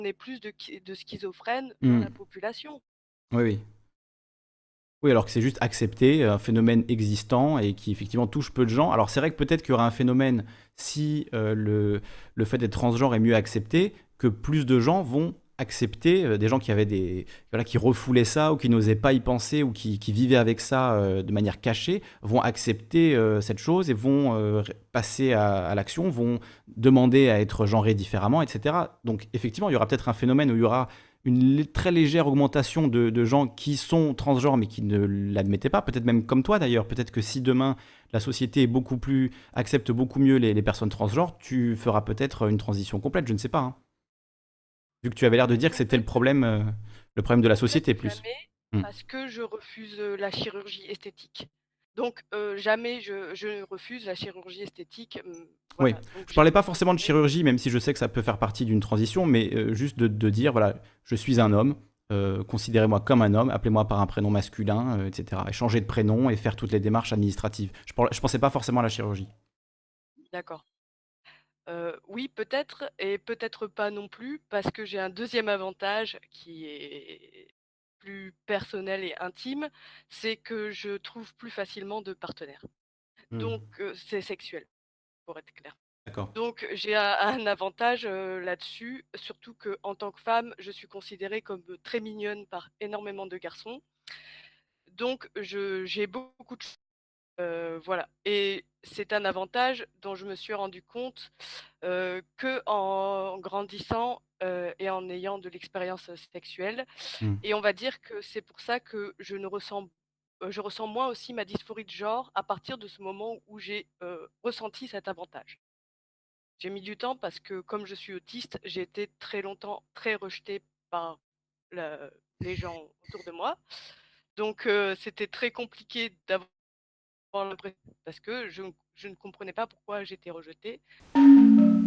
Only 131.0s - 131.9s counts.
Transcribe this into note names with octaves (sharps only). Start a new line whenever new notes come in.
C#4
A3
F#3